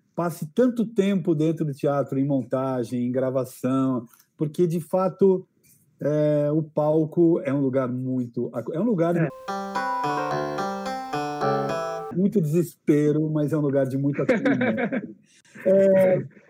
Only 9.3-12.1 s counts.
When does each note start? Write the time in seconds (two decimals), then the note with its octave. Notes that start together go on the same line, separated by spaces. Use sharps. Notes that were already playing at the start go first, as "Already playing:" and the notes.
Already playing: C5
9.48 G3
9.75 C4 B4 C#5
10.04 D3
10.09 C#5
10.17 A#4 C5
10.31 D2
10.58 G3
10.86 C4
11.13 D3
11.41 C#2 G4 A4
11.69 E3